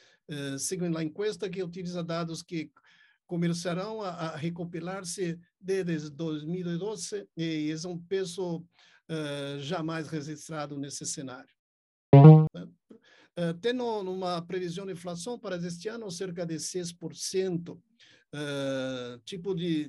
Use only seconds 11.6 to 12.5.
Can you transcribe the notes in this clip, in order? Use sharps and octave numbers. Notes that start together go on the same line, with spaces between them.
C#3
D#3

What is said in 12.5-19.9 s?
Né? Uh, tendo uma previsão de inflação para este ano cerca de 6%, uh, tipo de,